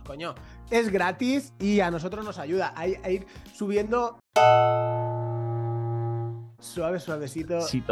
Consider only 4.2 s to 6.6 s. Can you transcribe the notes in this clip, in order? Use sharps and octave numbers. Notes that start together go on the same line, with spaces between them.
A#2 A4 D#5 F#5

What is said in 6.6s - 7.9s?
suave, suavecito. Pasito,